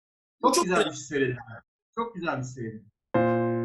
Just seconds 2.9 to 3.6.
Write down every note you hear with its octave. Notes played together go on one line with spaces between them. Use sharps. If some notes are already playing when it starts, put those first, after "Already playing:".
A#2 C5